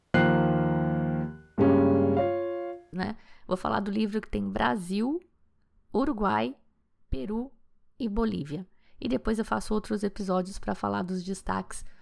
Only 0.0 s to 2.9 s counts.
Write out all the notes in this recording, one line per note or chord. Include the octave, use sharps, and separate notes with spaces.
D#2 D#3 F3 A#3 F#6 C7
G2 C#3 G3 G#3 A#3 C#4
F4 C#5 F5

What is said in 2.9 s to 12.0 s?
né? Vou falar do livro que tem Brasil, Uruguai, Peru e Bolívia. E depois eu faço outros episódios para falar dos destaques